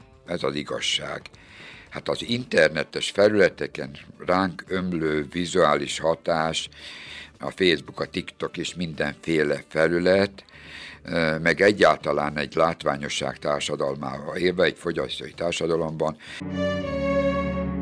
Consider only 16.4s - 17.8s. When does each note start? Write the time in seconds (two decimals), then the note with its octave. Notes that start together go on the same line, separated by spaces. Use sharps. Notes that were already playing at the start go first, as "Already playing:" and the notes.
Already playing: F#2 D3 F#3
16.52 D5
16.84 D2 C#3 F#3 C#5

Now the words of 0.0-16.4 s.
ez az igazság. Hát az internetes felületeken ránk ömlő vizuális hatás, a Facebook, a TikTok és mindenféle felület, meg egyáltalán egy látványosság társadalmával élve, egy fogyasztói társadalomban